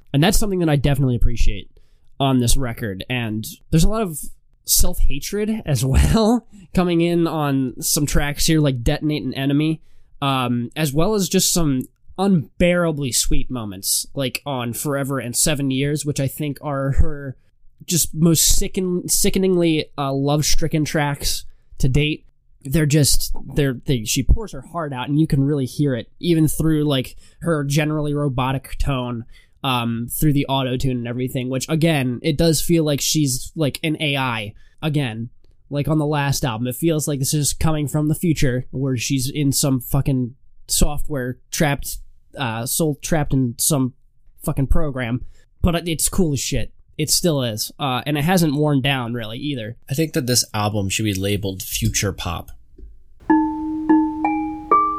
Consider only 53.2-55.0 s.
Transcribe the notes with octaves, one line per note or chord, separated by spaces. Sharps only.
D#4
D#4
G#5
G#4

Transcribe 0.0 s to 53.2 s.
And that's something that I definitely appreciate on this record and there's a lot of self-hatred as well coming in on some tracks here like detonate an enemy um, as well as just some unbearably sweet moments like on forever and seven years which i think are her just most sicken, sickeningly uh, love-stricken tracks to date. They're just they're they she pours her heart out and you can really hear it even through like her generally robotic tone um through the auto tune and everything which again it does feel like she's like an ai again like on the last album it feels like this is coming from the future where she's in some fucking software trapped uh soul trapped in some fucking program but it's cool as shit it still is uh and it hasn't worn down really either I think that this album should be labeled future pop.